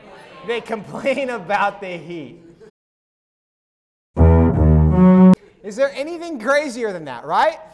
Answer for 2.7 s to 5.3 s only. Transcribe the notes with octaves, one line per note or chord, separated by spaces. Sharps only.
E2
D#2
F#3